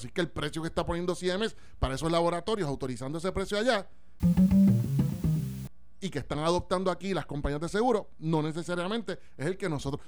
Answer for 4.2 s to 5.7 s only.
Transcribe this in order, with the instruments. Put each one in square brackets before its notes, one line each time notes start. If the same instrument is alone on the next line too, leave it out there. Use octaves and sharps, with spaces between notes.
[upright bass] F3
F#3
G3
A#2
C#3
E3
F3
D#3
C2